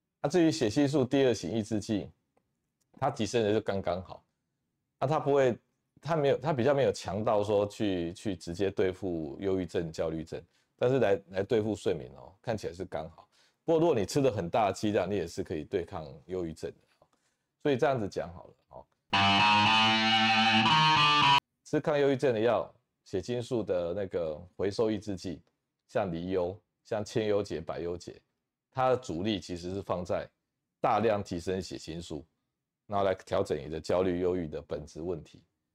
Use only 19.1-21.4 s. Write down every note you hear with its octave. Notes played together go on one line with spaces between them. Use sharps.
G2
G#2
A2
E3
D#3
D3
C#3